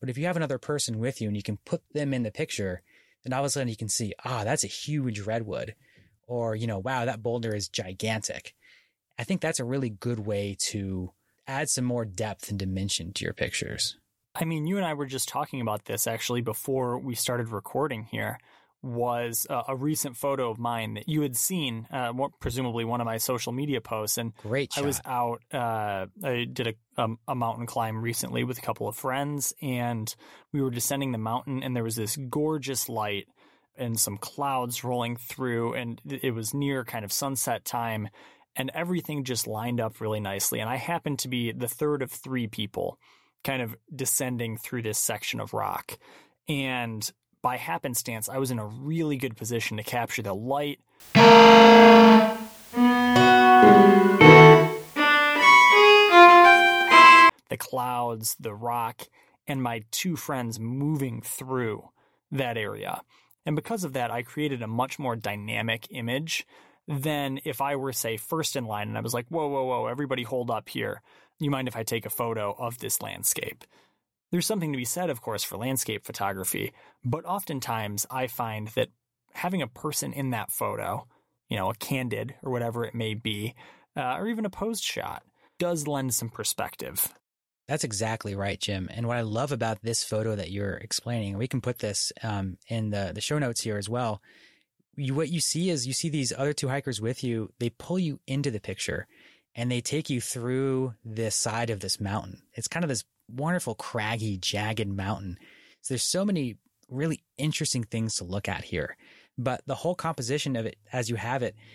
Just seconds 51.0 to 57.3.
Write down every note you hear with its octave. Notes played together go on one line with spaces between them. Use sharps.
A3 A#4
B3
F#4
G3 G#3
D#3 B3 E4 F#4 A4
D4
B5 C#6
G#4
F4
G5
E4 C6